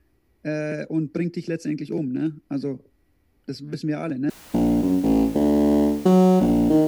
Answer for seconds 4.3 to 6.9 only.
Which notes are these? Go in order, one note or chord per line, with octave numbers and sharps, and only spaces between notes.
A#1
F#2
A1
D2
F#3
A#1
D#3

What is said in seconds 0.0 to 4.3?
äh, und bringt dich letztendlich um. Ne? Also das wissen wir alle, ne?